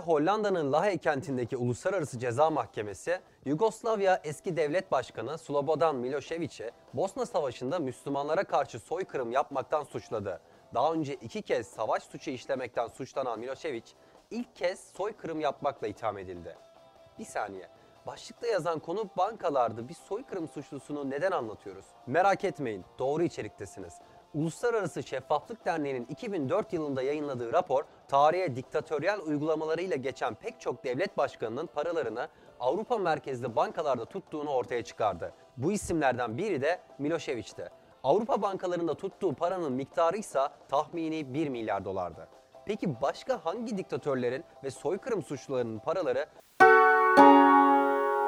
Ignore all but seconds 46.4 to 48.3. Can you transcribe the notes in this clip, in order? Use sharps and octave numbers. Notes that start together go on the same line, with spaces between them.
F#4 A4
C#4 G#4 A#5